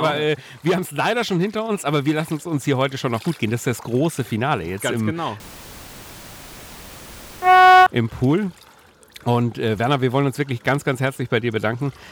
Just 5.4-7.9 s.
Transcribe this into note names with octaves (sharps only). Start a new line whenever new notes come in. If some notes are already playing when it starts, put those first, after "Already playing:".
F#4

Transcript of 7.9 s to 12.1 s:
im Pool. Und äh, Werner, wir wollen uns wirklich ganz, ganz herzlich bei dir bedanken.